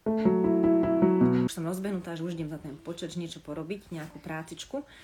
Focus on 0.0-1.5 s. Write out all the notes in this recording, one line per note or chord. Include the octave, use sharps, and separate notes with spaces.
A3
F#3
E4
E4
E4
F#3
B2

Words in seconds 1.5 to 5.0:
som rozbehnutá, že už idem za ten počet niečo porobiť, nejakú prácičku